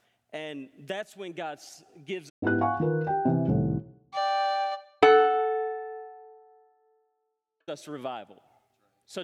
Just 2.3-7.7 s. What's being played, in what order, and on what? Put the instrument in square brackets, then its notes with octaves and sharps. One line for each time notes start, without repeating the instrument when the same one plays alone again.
[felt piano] G#2 B3 E4 G4 F#6
F5 F#5 G#5 C#6
D#3 F4 A#4 B4
G4 G5
C3 E3
C2 A2 D#3
[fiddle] D5 [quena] G5
[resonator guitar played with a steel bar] A4 F#5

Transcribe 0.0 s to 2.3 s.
And that's when God gives